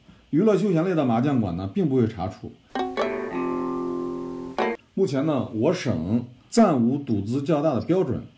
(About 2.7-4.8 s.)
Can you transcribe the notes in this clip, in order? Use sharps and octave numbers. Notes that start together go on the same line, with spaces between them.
C4 F#4
B2 A3 G4 C#5 D5 E5
F2 A2 C3 F4
A2 F#3 A3 A#3 E4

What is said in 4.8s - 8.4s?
目前呢，我省暂无赌资较大的标准。